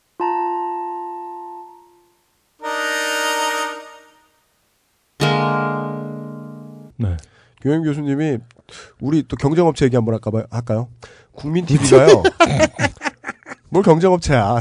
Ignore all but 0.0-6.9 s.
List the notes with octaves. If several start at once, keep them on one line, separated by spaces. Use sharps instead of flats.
F4 A5 A#5
D4 D#4 A#4
D3 G#3 A#3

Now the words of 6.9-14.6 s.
네. 김용민 교수님이, 우리 또 경쟁업체 얘기 한번 할까, 봐- 할까요? 국민TV가요. 뭘 경쟁업체야.